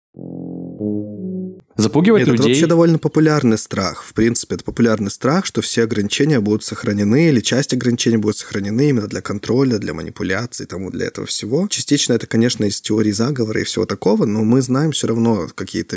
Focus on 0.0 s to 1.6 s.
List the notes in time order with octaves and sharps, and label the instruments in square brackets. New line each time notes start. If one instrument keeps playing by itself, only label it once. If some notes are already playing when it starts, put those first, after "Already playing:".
[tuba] F1
G#2
F#3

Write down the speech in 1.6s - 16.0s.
Запугивать Нет, это людей? вообще довольно популярный страх. В принципе, это популярный страх, что все ограничения будут сохранены, или часть ограничений будет сохранены именно для контроля, для манипуляций, тому для этого всего. Частично это, конечно, из теории заговора и всего такого, но мы знаем все равно какие-то